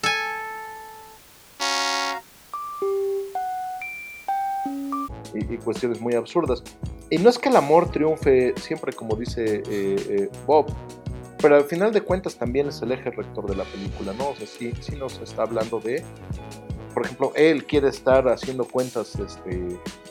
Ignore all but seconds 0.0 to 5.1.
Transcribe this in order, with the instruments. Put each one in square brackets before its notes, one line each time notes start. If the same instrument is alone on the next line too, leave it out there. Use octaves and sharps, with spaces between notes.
[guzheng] A4 G#5
[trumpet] C#4 [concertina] F#4 F5 A#5
[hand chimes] D6
G4
F#5
D7
G5
C#4
D6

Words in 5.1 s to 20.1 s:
y, y cuestiones muy absurdas. Y no es que el amor triunfe siempre, como dice Bob, pero al final de cuentas también es el eje rector de la película, ¿no? O sea, sí nos está hablando de, por ejemplo, él quiere estar haciendo cuentas este,